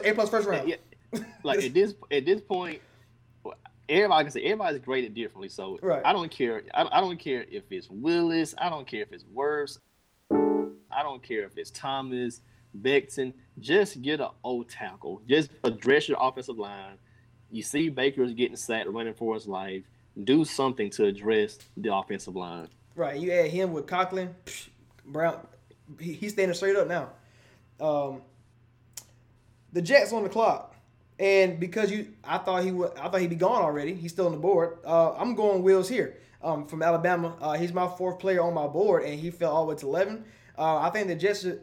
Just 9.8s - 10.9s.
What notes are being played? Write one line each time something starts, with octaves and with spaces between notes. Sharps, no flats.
G#3 D4 F#4 A4